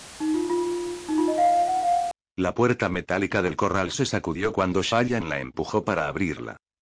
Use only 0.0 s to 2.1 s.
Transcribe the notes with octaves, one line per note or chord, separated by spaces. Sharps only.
D#4
F4
F4
D#4
F4
D#5
F5
F#5
F5